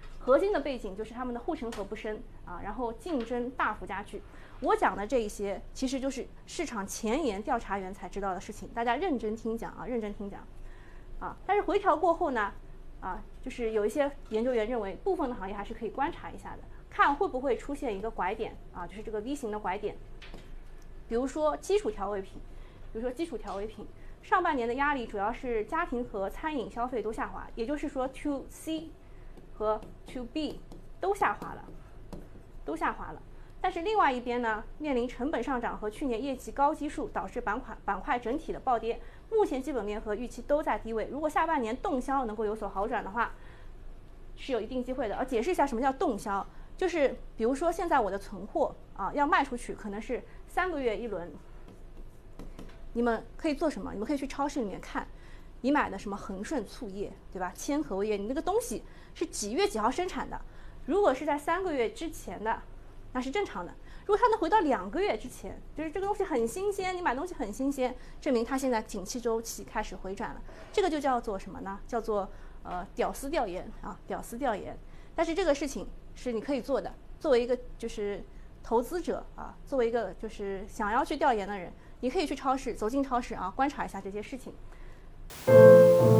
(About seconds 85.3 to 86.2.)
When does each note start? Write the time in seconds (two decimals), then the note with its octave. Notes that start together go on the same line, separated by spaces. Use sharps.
85.47 A#2 F3 A3 C5
85.99 A#2 F3 A3